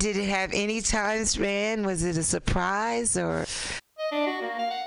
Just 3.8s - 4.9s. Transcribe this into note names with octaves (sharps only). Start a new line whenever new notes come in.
D#5
D4
F#4
A#3
F5
F#5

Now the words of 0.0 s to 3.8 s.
Did it have any time span? Was it a surprise or,